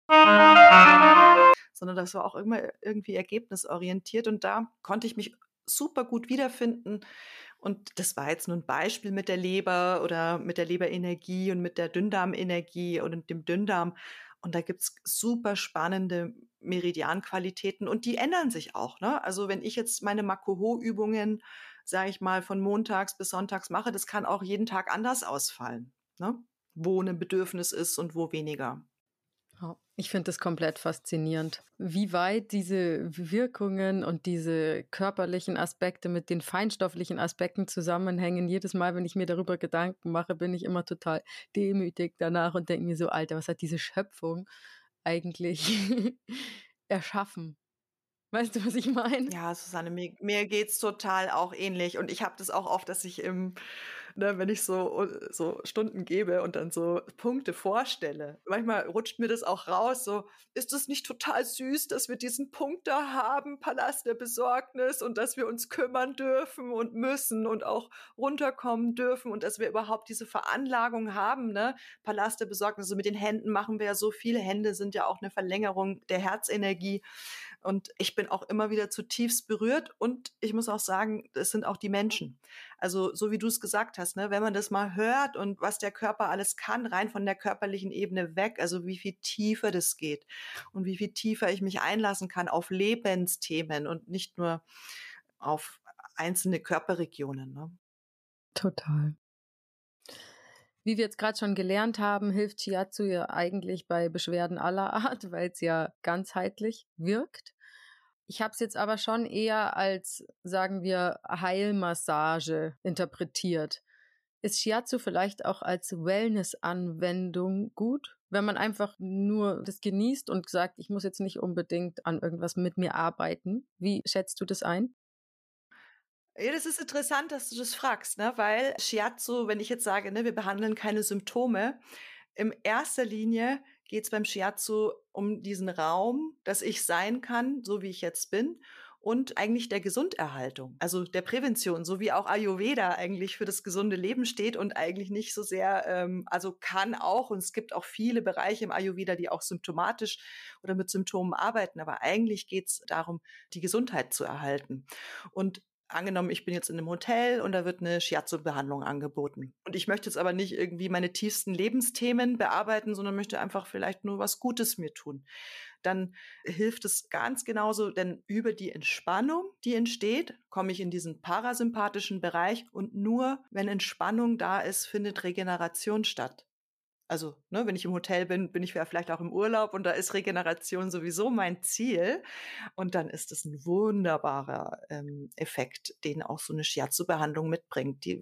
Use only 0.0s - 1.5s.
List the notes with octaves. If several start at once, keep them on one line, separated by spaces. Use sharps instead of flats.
D#4
G#3
D#4
F5
F#3
D4
D#4
F4
C5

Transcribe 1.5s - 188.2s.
sondern das war auch immer irgendwie ergebnisorientiert und da konnte ich mich super gut wiederfinden. Und das war jetzt nur ein Beispiel mit der Leber oder mit der Leberenergie und mit der Dünndarmenergie und dem Dünndarm. Und da gibt's super spannende Meridianqualitäten und die ändern sich auch. Ne? Also wenn ich jetzt meine Makoho-Übungen, sage ich mal, von montags bis sonntags mache, das kann auch jeden Tag anders ausfallen, ne? wo ein Bedürfnis ist und wo weniger. Ich finde das komplett faszinierend, wie weit diese Wirkungen und diese körperlichen Aspekte mit den feinstofflichen Aspekten zusammenhängen. Jedes Mal, wenn ich mir darüber Gedanken mache, bin ich immer total demütig danach und denke mir so, Alter, was hat diese Schöpfung eigentlich erschaffen? Weißt du, was ich meine? Ja, Susanne, mir, mir geht's total auch ähnlich. Und ich habe das auch oft, dass ich im, ne, wenn ich so, so Stunden gebe und dann so Punkte vorstelle, manchmal rutscht mir das auch raus, so, ist das nicht total süß, dass wir diesen Punkt da haben, Palast der Besorgnis und dass wir uns kümmern dürfen und müssen und auch runterkommen dürfen und dass wir überhaupt diese Veranlagung haben, ne? Palast der Besorgnis, also mit den Händen machen wir ja so viele Hände sind ja auch eine Verlängerung der Herzenergie. Und ich bin bin auch immer wieder zutiefst berührt und ich muss auch sagen, es sind auch die Menschen. Also so wie du es gesagt hast, ne, wenn man das mal hört und was der Körper alles kann, rein von der körperlichen Ebene weg, also wie viel tiefer das geht und wie viel tiefer ich mich einlassen kann auf Lebensthemen und nicht nur auf einzelne Körperregionen. Ne? Total. Wie wir jetzt gerade schon gelernt haben, hilft Shiatsu ja eigentlich bei Beschwerden aller Art, weil es ja ganzheitlich wirkt. Ich habe es jetzt aber schon eher als, sagen wir, Heilmassage interpretiert. Ist Shiatsu vielleicht auch als Wellness-Anwendung gut, wenn man einfach nur das genießt und sagt, ich muss jetzt nicht unbedingt an irgendwas mit mir arbeiten? Wie schätzt du das ein? Ja, das ist interessant, dass du das fragst, ne? weil Shiatsu, wenn ich jetzt sage, ne, wir behandeln keine Symptome, in erster Linie geht es beim Shiatsu um diesen Raum, dass ich sein kann, so wie ich jetzt bin und eigentlich der Gesunderhaltung, also der Prävention, so wie auch Ayurveda eigentlich für das gesunde Leben steht und eigentlich nicht so sehr, ähm, also kann auch, und es gibt auch viele Bereiche im Ayurveda, die auch symptomatisch oder mit Symptomen arbeiten, aber eigentlich geht es darum, die Gesundheit zu erhalten. Und angenommen, ich bin jetzt in einem Hotel und da wird eine Shiatsu-Behandlung angeboten. Und ich möchte jetzt aber nicht irgendwie meine tiefsten Lebensthemen bearbeiten, sondern möchte einfach vielleicht nur was Gutes mir tun. Dann hilft es ganz genauso, denn über die Entspannung, die entsteht, komme ich in diesen parasympathischen Bereich und nur wenn Entspannung da ist, findet Regeneration statt. Also, ne, wenn ich im Hotel bin, bin ich vielleicht auch im Urlaub und da ist Regeneration sowieso mein Ziel. Und dann ist es ein wunderbarer ähm, Effekt, den auch so eine Shiatsu-Behandlung mitbringt, die,